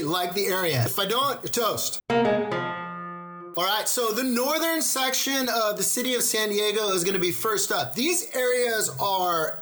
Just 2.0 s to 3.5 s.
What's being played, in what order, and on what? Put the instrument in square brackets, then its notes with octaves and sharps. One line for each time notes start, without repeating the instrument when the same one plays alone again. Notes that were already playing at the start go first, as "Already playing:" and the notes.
[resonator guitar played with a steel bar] A#3
G#3
F3